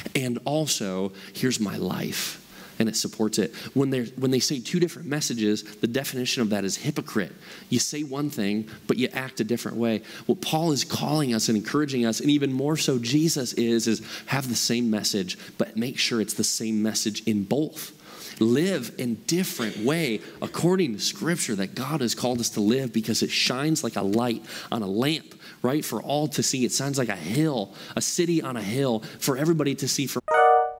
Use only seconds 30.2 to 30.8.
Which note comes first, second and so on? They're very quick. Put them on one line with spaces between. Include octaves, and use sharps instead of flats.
D#5 A#4 F#5 D5